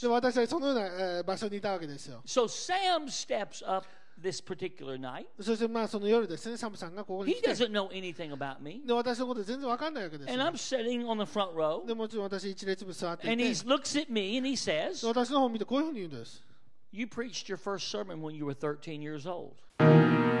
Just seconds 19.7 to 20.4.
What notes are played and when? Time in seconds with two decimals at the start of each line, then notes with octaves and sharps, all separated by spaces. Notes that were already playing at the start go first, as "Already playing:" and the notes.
19.79 B2 D#3 A#3 D#4 A#4
19.90 E3